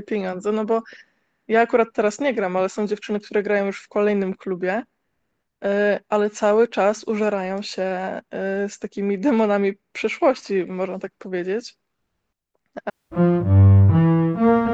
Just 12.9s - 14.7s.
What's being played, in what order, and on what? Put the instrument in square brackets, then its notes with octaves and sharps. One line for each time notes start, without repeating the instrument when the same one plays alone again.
[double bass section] F3
G2
E3
A#3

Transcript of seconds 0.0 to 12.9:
pieniądze, no bo ja akurat teraz nie gram, ale są dziewczyny, które grają już w kolejnym klubie, ale cały czas użerają się e, z takimi demonami przyszłości, można tak powiedzieć.